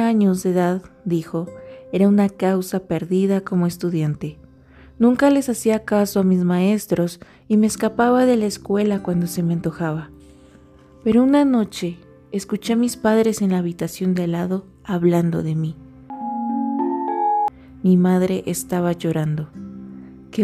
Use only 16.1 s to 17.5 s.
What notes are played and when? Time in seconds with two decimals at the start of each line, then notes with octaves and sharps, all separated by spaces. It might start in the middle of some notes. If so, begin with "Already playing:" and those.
Already playing: C4 G#5
16.21 A#3
16.49 C#4
16.79 F4 A5
17.08 A4 G#5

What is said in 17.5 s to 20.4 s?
Mi madre estaba llorando. ¿Qué